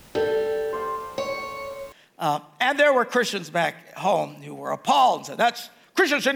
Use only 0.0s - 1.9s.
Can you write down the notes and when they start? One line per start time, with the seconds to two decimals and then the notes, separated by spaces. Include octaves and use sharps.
0.15 G3 A4
0.73 C5 D5 F5
1.18 C#5